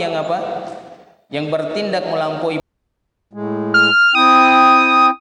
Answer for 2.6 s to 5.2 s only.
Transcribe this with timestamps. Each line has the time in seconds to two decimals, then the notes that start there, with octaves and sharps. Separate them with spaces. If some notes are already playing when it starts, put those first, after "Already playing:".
3.33 A2 G#3
3.74 F6
4.15 C4 E4 G5 D#6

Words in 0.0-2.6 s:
yang apa? Yang bertindak melampaui